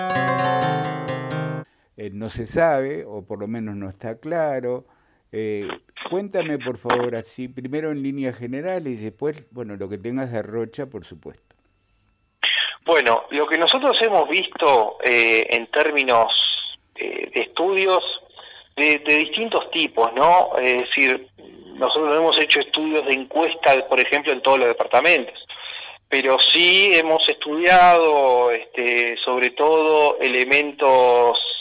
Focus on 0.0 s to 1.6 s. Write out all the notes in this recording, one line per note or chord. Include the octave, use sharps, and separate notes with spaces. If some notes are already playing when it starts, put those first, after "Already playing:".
Already playing: F#3
C#5
C3
C5
F#3
A4
D#3 A4
C3
C3
D#3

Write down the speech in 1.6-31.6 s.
eh, no se sabe, o por lo menos no está claro. Eh, cuéntame, por favor, así, primero en líneas generales y después, bueno, lo que tengas de Rocha, por supuesto. Bueno, lo que nosotros hemos visto en términos estudios de, distintos tipos, ¿no? Es decir, nosotros hemos hecho estudios de encuesta, por ejemplo, en todos los departamentos, pero sí hemos estudiado, este, sobre todo, elementos